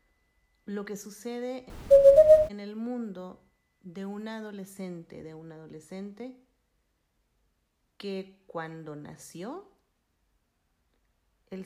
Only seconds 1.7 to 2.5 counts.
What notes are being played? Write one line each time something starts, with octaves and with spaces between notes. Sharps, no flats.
C#5
C#5
D#5
D#5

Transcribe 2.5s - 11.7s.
en el mundo de un adolescente, de un adolescente que cuando nació el